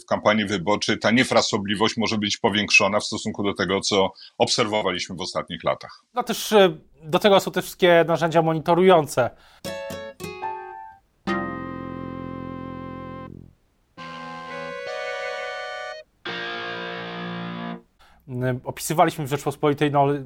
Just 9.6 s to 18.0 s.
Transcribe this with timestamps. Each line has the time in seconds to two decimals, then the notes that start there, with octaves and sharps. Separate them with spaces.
9.65 C#5 E5 A5
9.90 A3 C#5
10.20 F#4 G#4
10.42 G5 A5
11.27 F1 G3 C4 E4 F4 D#6 A#6
13.98 E2 C5
14.48 B4 C#5
14.87 D5 D#5 F#5
16.27 F3 A#3